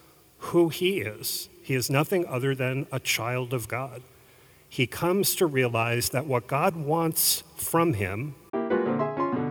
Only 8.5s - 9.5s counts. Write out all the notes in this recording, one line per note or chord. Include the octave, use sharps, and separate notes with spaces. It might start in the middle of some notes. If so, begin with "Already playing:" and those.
A#3 E4 G4
G3 G#3 A#3 F4 F#4 B4
A#2 D3 C4
G#4 E5 C6
C#4 F4 C6
B2 D3